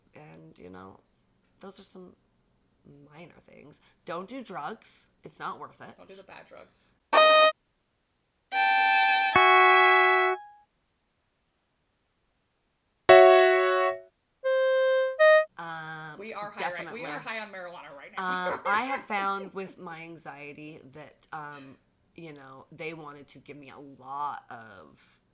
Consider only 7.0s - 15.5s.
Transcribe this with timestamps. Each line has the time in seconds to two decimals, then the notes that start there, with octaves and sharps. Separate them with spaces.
7.13 D#5
8.54 G5 A5
9.36 F#4 E5 G#5
13.09 F#4 C#5 E5
14.45 C5
15.20 D#5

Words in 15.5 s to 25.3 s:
Um, We are high. Right, we are high on marijuana right now. um, I have found with my anxiety that um, you know they wanted to give me a lot of